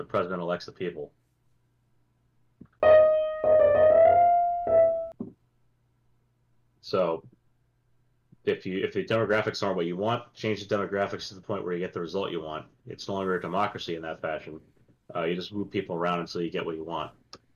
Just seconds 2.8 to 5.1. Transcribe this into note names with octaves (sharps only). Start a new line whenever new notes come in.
D#5
D#5
D5
D#5
E5
F5
E5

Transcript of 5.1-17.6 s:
So, if you if the demographics aren't what you want, change the demographics to the point where you get the result you want. It's no longer a democracy in that fashion. Uh, you just move people around until you get what you want.